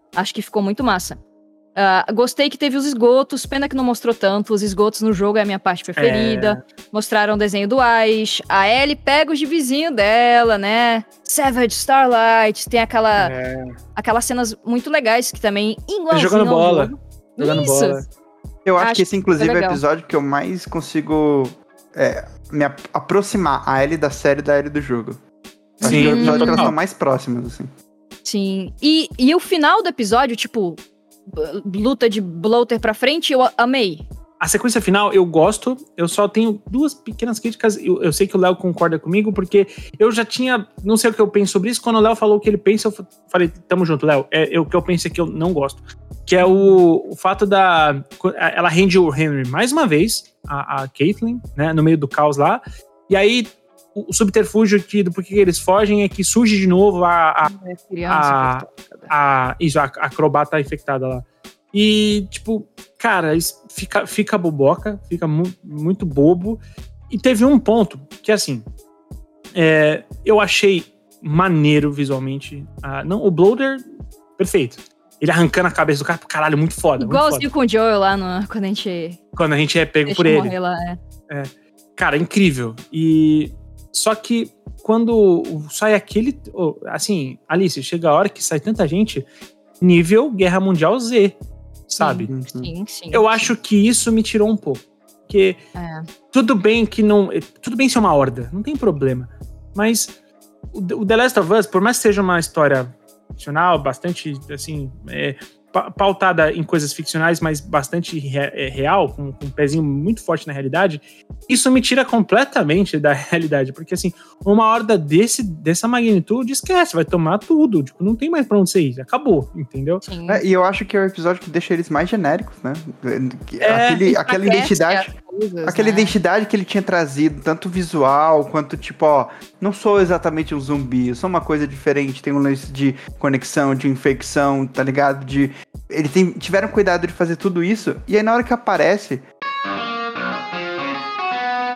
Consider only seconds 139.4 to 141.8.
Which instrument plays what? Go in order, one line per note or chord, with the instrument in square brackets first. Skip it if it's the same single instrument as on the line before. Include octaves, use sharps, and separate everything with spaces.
[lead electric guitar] C#5
G2
A#3
B1
G#4
F3
C#3
G#4
F#4
B3